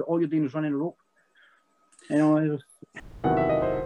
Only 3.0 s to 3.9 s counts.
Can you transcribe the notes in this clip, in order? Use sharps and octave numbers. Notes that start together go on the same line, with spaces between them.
E2 C3 D#3 F#3 F#5
E5
D#5
C5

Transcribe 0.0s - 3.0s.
But all you're doing is running a rope. You know, it was